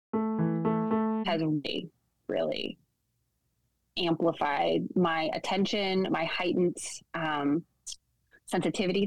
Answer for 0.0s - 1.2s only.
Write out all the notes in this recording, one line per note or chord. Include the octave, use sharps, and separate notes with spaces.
A3
E3
A3
A3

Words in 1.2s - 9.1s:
has really, really amplified my attention, my heightened um, sensitivity